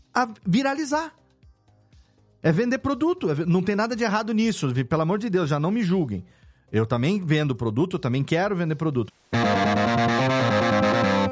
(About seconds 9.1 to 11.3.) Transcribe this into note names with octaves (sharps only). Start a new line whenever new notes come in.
A#2 A#3
G#2
G2
G#2
G#2
A#2
A#2
A#2
C3 C4
C3
A#2
G#2
A#2
G#2
G#2
A#2
G2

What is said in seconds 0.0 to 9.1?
viralizar. É vender produto. É não tem nada de errado nisso. Pelo amor de Deus, já não me julguem. Eu também vendo produto, eu também quero vender produto.